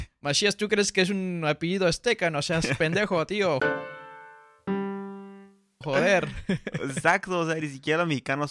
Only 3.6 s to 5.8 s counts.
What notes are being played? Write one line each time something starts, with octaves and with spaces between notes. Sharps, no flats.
A4 C5 D5 F#6
G3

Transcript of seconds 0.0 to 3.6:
Macías, ¿tú crees que es un apellido azteca? No seas pendejo, tío,